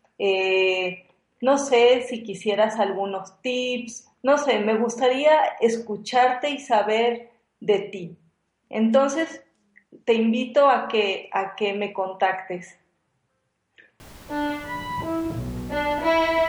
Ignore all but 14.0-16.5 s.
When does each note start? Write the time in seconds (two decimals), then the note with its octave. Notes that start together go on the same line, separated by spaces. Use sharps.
14.30 D4
14.68 B5
15.05 E4
15.35 B1
15.70 D4
16.01 E4